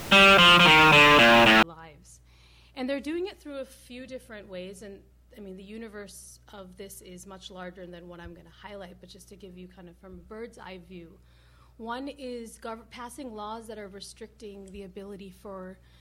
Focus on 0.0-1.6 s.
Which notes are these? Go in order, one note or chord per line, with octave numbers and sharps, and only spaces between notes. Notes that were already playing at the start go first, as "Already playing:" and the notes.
G3
F3
F3
D#3
D3
A#2
A2